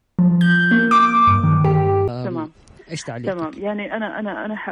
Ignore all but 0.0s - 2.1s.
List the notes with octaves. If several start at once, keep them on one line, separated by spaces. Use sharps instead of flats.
F3
G6
A#3
D6
G2
D#3
G4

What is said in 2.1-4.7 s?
تمام. إيش تعليقك؟ تمام يعني أنا أنا أنا